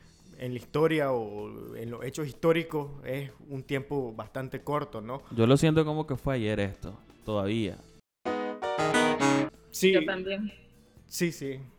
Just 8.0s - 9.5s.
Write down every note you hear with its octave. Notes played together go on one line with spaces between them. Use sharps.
G#3 B3 D#4
F#4 A#4 D5
A#1 D#3 G#4
B3 D#4 A#4
C#3 C#4 D#4